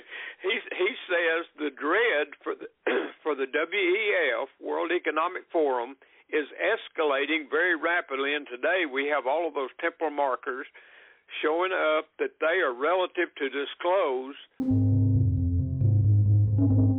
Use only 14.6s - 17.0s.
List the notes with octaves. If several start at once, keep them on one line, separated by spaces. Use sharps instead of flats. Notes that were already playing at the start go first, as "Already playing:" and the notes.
Already playing: C4
G#2
C3
F2
F2
C3
G#2
G#2
G#2
G#2
C#4
G#2 C4